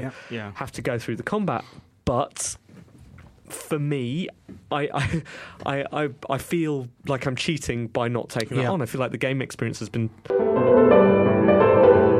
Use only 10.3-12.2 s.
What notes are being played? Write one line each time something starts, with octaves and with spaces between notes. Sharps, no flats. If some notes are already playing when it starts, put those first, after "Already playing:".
Already playing: G4 B4
A3
B2 C5
B4
A3 A4 C5
G3 B4 D5
A2
A2
G3
D5
A2 A4 C5
A2 C5
G4 B4
A2